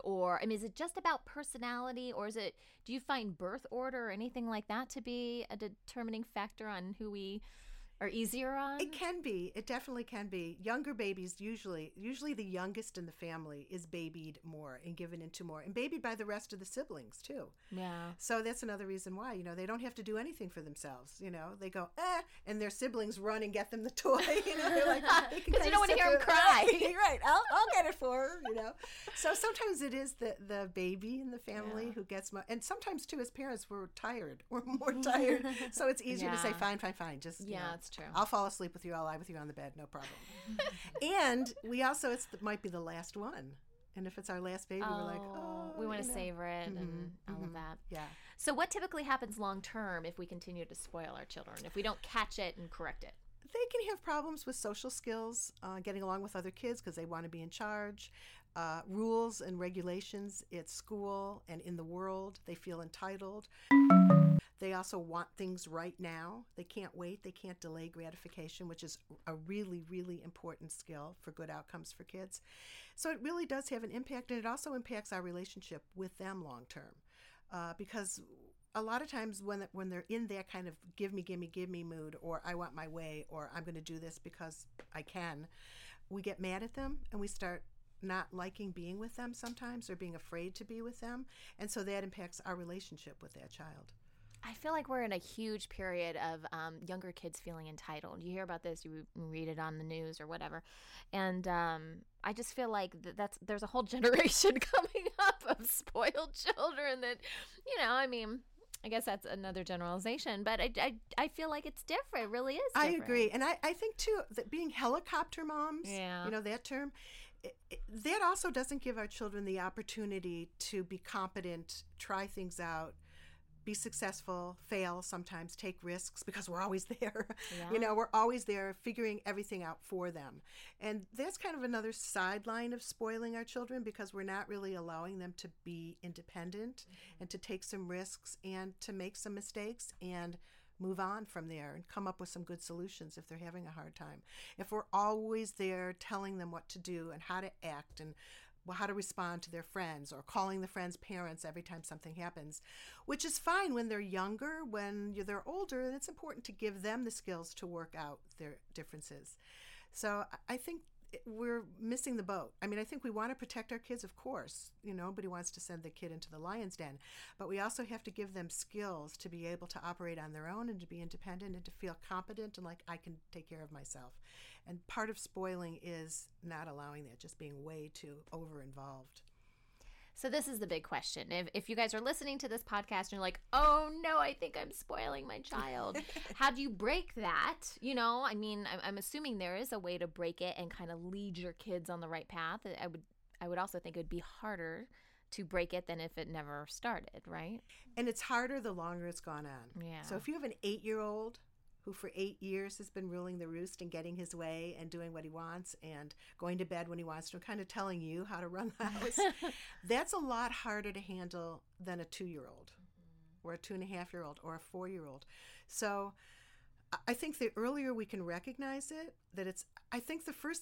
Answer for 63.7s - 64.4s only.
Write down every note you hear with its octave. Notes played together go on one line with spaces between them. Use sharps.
C#4
F#3
D#3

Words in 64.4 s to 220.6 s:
They also want things right now. They can't wait. They can't delay gratification, which is a really, really important skill for good outcomes for kids. So it really does have an impact, and it also impacts our relationship with them long term. Uh, because a lot of times when when they're in that kind of give me give me give me mood or I want my way or I'm going to do this because I can we get mad at them and we start not liking being with them sometimes or being afraid to be with them. And so that impacts our relationship with that child. I feel like we're in a huge period of um, younger kids feeling entitled. You hear about this, you read it on the news or whatever, and um, I just feel like that's there's a whole generation coming up of spoiled children that, you know, I mean, I guess that's another generalization, but I, I, I feel like it's different. It really is. I agree. And I, I think, too, that being helicopter moms, Yeah. you know, that term, it, it- that also doesn't give our children the opportunity to be competent, try things out, be successful, fail sometimes, take risks because we're always there. You know, we're always there figuring everything out for them. And that's kind of another sideline of spoiling our children because we're not really allowing them to be independent mm-hmm. and to take some risks and to make some mistakes and move on from there and come up with some good solutions if they're having a hard time. If we're always there telling them what to do and how to act and how to respond to their friends or calling the friends' parents every time something happens, which is fine when they're younger. When they're older, it's important to give them the skills to work out their differences. So I- think we're missing the boat. I mean, I think we want to protect our kids, of course. You know, nobody wants to send the kid into the lion's den, but we also have to give them skills to be able to operate on their own and to be independent and to feel competent and like I can take care of myself. And part of spoiling is not allowing that, just being way too over involved. So this is the big question. If, if you guys are listening to this podcast and you're like, oh no, I think I'm spoiling my child, how do you break that? You know, I mean, I'm, I'm assuming there is a way to break it and kind of lead your kids on the right path. I would, I would also think it would be harder to break it than if it never started, right? And it's harder the longer it's gone on. Yeah. So if you have an eight year old who for eight years has been ruling the roost and getting his way and doing what he wants and going to bed when he wants to, kind of telling you how to run the house, that's a lot harder to handle than a two year old or a two and a half year old or a four year old. So I- I think the earlier we can recognize it, that it's, I think the first